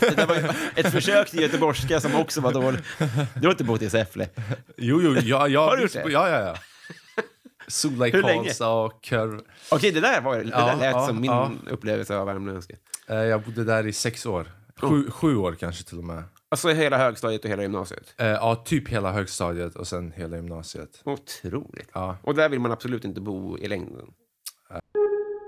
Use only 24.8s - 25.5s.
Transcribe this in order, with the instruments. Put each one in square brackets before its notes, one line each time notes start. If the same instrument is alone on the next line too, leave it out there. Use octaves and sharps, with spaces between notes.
[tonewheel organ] G#4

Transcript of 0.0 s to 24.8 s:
Det där var ju ett försök till göteborgska som också var dåligt. Du har inte bott i Säffle? Jo, jo, ja, ja, Har du gjort det? Ja, ja, ja. Hur länge? Karlstad och Kurv. Okej, det där var det Ja, där lät ja, som min ja. upplevelse av värmländska. Eh, Jag bodde där i sex år. Sju, sju år kanske till och med. Alltså hela högstadiet och hela gymnasiet. Eh, Ja, typ hela högstadiet och sen hela gymnasiet. Otroligt. Ja. Och där vill man absolut inte bo i längden.